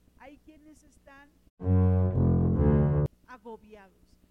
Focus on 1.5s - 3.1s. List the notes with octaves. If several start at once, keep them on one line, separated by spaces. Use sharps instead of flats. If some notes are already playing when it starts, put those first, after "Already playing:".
F#2
F1
D2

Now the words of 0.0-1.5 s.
Hay quienes están